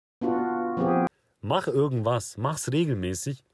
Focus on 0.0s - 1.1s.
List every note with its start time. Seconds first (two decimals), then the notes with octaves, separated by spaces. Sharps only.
0.21 B3 D4 F4 F#4
0.77 F3 B3 C4 F4 G4 G#4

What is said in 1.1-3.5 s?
mach irgendwas, mach's regelmäßig.